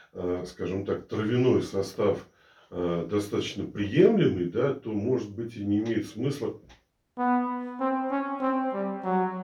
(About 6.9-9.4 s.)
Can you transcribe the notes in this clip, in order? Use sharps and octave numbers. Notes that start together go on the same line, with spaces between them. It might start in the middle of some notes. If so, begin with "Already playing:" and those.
B3
C4
C#4
C4
G3
F#3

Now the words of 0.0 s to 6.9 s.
э, скажем так, травяной состав э, достаточно приемлемый, да, то, может быть, и не имеет смысла